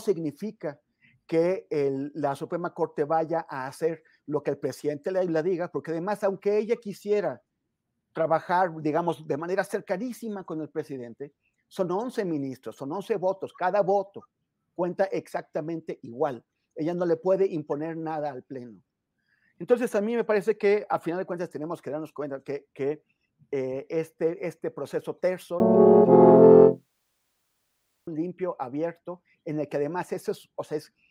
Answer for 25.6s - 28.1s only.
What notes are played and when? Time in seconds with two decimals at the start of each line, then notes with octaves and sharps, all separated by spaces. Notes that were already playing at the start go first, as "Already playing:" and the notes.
Already playing: A#2 F#3 A3
25.74 F#4 G#4
26.05 C3 F3 A3 F#4 G#4
26.36 G4 A4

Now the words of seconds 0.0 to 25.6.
significa que la Suprema Corte vaya a hacer lo que el presidente le, le diga, porque además, aunque ella quisiera trabajar, digamos, de manera cercanísima con el presidente, son 11 ministros, son 11 votos, cada voto cuenta exactamente igual. Ella no le puede imponer nada al Pleno. Entonces, a mí me parece que, a final de cuentas, tenemos que darnos cuenta que, que eh, este, este proceso terso,